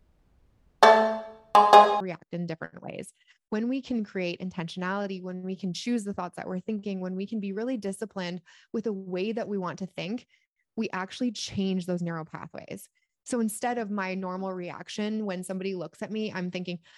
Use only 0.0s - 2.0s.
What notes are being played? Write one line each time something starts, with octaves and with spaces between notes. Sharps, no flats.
A3 A4
G#3 G#4
G#3 G#4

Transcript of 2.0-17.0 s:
react in different ways. When we can create intentionality, when we can choose the thoughts that we're thinking, when we can be really disciplined with the way that we want to think, we actually change those neural pathways. So instead of my normal reaction when somebody looks at me, I'm thinking,